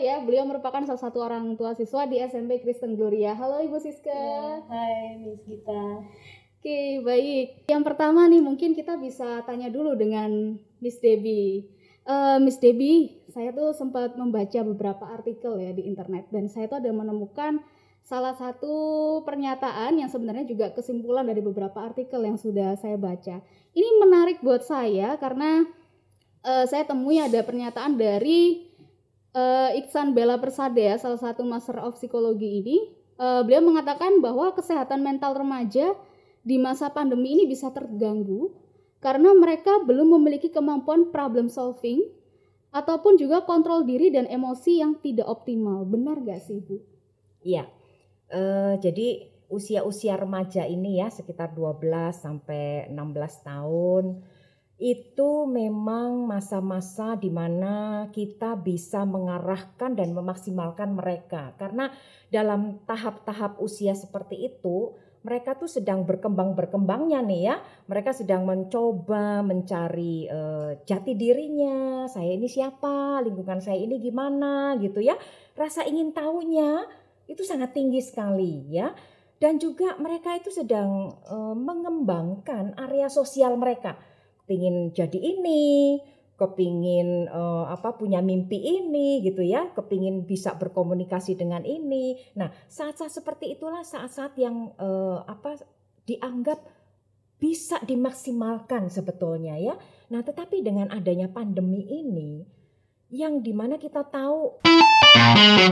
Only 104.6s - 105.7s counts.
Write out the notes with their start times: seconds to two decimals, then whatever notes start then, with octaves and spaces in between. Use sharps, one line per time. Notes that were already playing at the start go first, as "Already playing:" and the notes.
104.65 E4
104.81 A5
105.03 D5
105.15 A#2
105.35 G#3
105.57 F#3